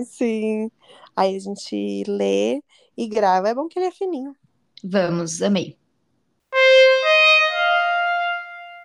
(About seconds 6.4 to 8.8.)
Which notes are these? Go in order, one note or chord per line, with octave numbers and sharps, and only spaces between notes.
C5
D#5
F5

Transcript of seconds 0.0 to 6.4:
Hum, sim. Aí a gente lê e grava. É bom que ele é fininho. Vamos, amei.